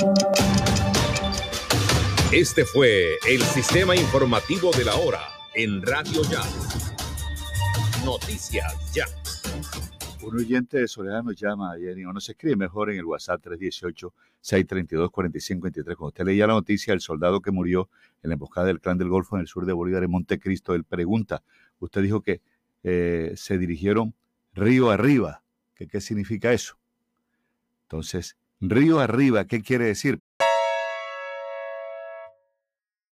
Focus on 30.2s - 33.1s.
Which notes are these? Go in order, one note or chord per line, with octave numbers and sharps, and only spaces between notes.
C#5 E5 A#5